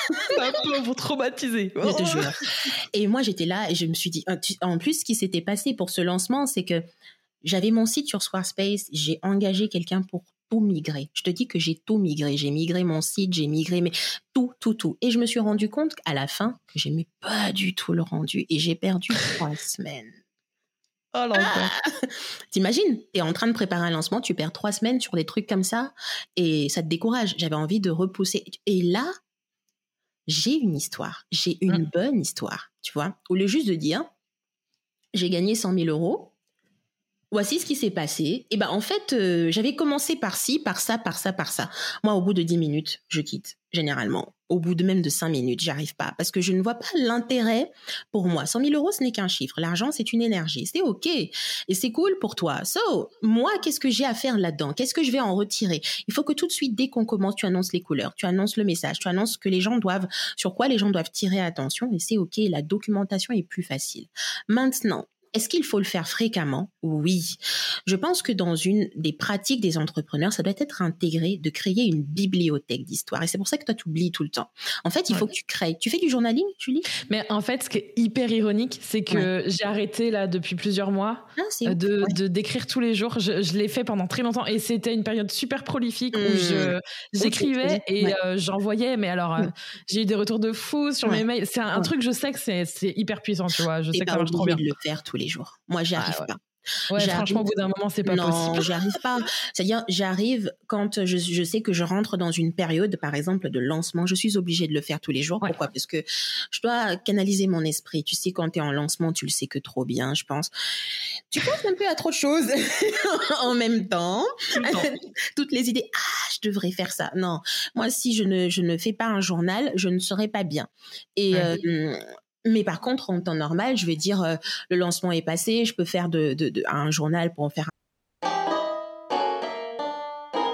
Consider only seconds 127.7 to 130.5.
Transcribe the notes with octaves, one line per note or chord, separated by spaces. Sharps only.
F3 G#3 G4
E4 D#5
A#3 C#4 F#4 G#4 A4
A#3 E5
D4
C4 E4 G#4 A#4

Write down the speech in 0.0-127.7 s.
Un peu vous traumatiser. Je te jure. Et moi, j'étais là et je me suis dit, en plus, ce qui s'était passé pour ce lancement, c'est que j'avais mon site sur Squarespace. J'ai engagé quelqu'un pour tout migré. Je te dis que j'ai tout migré. J'ai migré mon site, j'ai migré mais tout, tout, tout. Et je me suis rendu compte à la fin que j'aimais pas du tout le rendu et j'ai perdu trois semaines. Oh ah T'imagines, t'es en train de préparer un lancement, tu perds trois semaines sur des trucs comme ça et ça te décourage. J'avais envie de repousser. Et là, j'ai une histoire. J'ai une mmh. bonne histoire, tu vois. Au lieu juste de dire, j'ai gagné 100 000 euros, voici ce qui s'est passé. Et ben en fait, euh, j'avais commencé par ci, par ça, par ça, par ça. Moi, au bout de 10 minutes, je quitte généralement. Au bout de même de 5 minutes, j'arrive pas parce que je ne vois pas l'intérêt pour moi. 100 000 euros, ce n'est qu'un chiffre. L'argent, c'est une énergie. C'est ok et c'est cool pour toi. So, moi, qu'est-ce que j'ai à faire là-dedans? Qu'est-ce que je vais en retirer? Il faut que tout de suite, dès qu'on commence, tu annonces les couleurs, tu annonces le message, tu annonces que les gens doivent, sur quoi les gens doivent tirer attention et c'est ok. La documentation est plus facile. Maintenant, est-ce qu'il faut le faire fréquemment? Oui. Je pense que dans une des pratiques des entrepreneurs, ça doit être intégré de créer une bibliothèque d'histoire. Et c'est pour ça que toi, tu oublies tout le temps. En fait, il faut que tu crées. Tu fais du journaling, Julie? Mais en fait, ce qui est hyper ironique, c'est que j'ai arrêté là depuis plusieurs mois ah, de d'écrire tous les jours. Je, l'ai fait pendant très longtemps et c'était une période super prolifique où je mmh. j'écrivais et euh, j'envoyais. Mais alors, euh, mmh. j'ai eu des retours de fou sur mes mails. C'est un, truc, je sais que c'est hyper puissant, tu vois. Je sais que ça marche trop bien. de le faire tous les jours. Moi, j'y ah arrive pas. Ouais, franchement, au bout d'un moment, c'est pas possible. Non, j'y arrive pas. C'est-à-dire, j'arrive quand je, je, sais que je rentre dans une période, par exemple, de lancement. Je suis obligée de le faire tous les jours. Pourquoi? Parce que je dois canaliser mon esprit. Tu sais, quand tu es en lancement, tu le sais que trop bien, je pense. Tu penses un peu à trop de choses en même temps. Toutes les idées. Ah, je devrais faire ça. Non, moi, si je ne, je ne fais pas un journal, je ne serai pas bien. Et euh, mais par contre, en temps normal, je vais dire euh, le lancement est passé, je peux faire de, de, de, un journal pour en faire